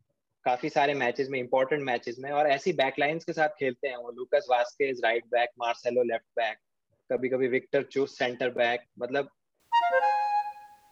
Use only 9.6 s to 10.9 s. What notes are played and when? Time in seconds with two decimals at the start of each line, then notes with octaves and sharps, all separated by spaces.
9.72 A#5
9.82 F5
9.91 C5
10.01 G#5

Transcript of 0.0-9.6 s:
काफ़ी सारे मैचेस में इंपॉर्टेंट मैचेस में, और ऐसी बैकलाइंस के साथ खेलते हैं वो। Lucas Vazquez right back Marcelo left back कभी कभी विक्टर चूस सेंटर बैक मतलब